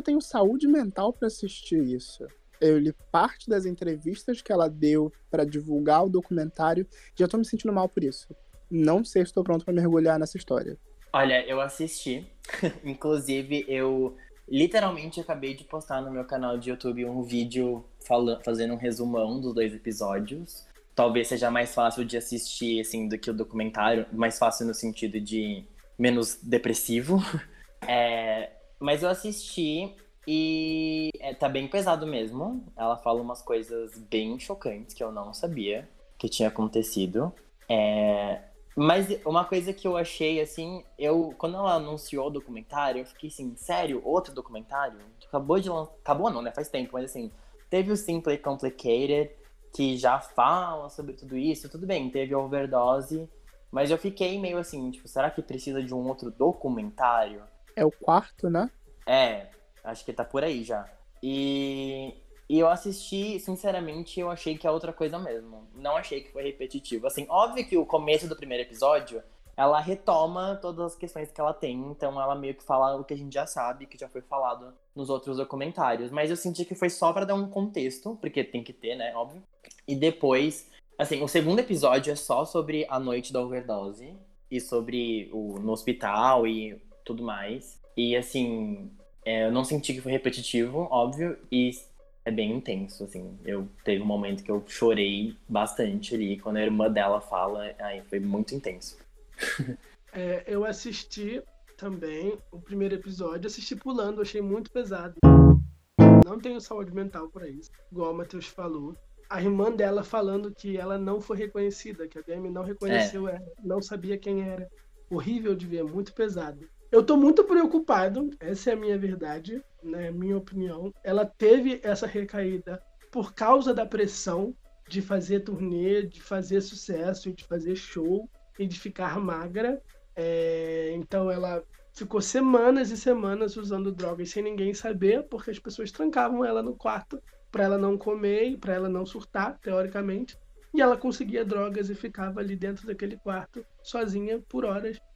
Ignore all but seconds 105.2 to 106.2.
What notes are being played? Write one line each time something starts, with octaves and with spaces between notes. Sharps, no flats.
D#2 C#3 E3
A2 E3 A3 C4 D#4